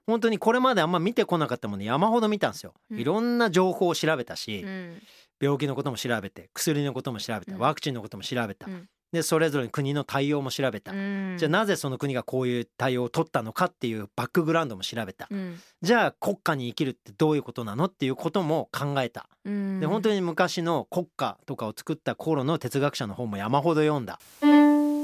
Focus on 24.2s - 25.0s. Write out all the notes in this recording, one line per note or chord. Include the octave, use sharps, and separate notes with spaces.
D4